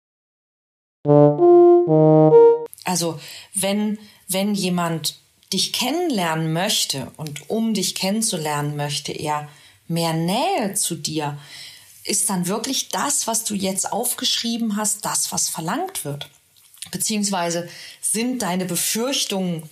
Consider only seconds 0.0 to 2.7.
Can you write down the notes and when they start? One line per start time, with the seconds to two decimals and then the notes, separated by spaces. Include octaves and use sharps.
1.06 D3
1.39 F4
1.88 D#3
2.31 A#4